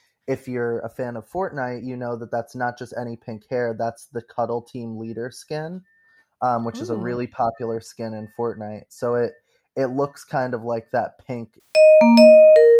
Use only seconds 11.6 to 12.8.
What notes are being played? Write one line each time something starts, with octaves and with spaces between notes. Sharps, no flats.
D#5
A#3
D#5
A#4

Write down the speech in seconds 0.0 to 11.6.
If you're a fan of Fortnite, you know that that's not just any pink hair. That's the Cuddle Team leader skin um, which Ooh. is a really popular skin in Fortnite. So it it looks kind of like that pink.